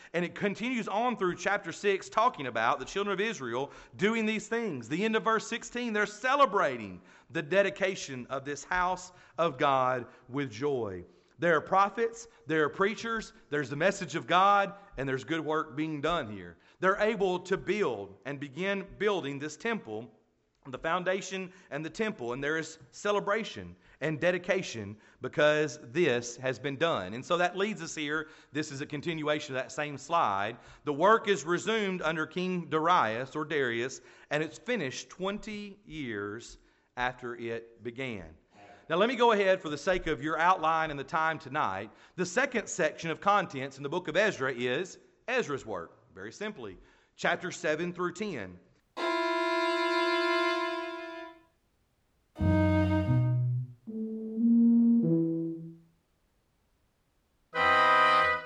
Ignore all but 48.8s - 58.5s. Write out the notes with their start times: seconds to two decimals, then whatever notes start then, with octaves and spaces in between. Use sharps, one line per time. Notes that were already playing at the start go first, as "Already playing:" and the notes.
48.97 E4 F4
52.40 F#2 E3 D#4
53.08 B2
53.88 A3
54.40 A#3
55.03 E3
57.55 E2 C4 B4 D#5 G5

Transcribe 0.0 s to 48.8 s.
And it continues on through chapter 6, talking about the children of Israel doing these things. The end of verse 16, they're celebrating the dedication of this house of God with joy. There are prophets, there are preachers, there's the message of God, and there's good work being done here. They're able to build and begin building this temple the foundation and the temple, and there is celebration and dedication because this has been done. And so that leads us here. This is a continuation of that same slide. The work is resumed under King Darius or Darius, and it's finished 20 years after it began. Now, let me go ahead for the sake of your outline and the time tonight. The second section of contents in the book of Ezra is Ezra's work, very simply, chapter 7 through 10.